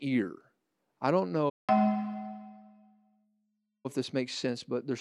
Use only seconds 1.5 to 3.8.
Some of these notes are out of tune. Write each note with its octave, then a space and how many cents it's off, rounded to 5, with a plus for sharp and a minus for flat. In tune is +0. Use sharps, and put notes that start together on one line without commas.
G#3 +25 D#5 +45 F#5 +35